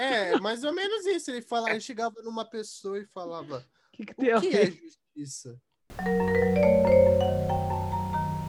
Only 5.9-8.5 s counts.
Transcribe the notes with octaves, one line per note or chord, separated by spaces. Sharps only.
F#3
A#4
F#2
A#4
B4
F#3
D5
A3 C#5
F#2 C5
C#5
F#2
F#5
D#3
F#2 G5
F#2 A5
F#3 A#5
D#3 A#5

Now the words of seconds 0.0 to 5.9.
É, mais ou menos isso. Ele, fala, ele chegava numa pessoa e falava: O que, que O que é justiça?